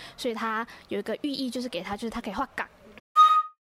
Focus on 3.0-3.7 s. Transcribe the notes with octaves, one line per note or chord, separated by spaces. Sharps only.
D#6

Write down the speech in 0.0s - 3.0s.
所以它有一个寓意，就是给他，就是它可以画岗，